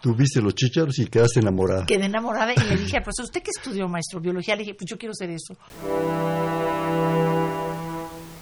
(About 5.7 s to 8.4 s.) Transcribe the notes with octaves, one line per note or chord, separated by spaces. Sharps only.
G2 E3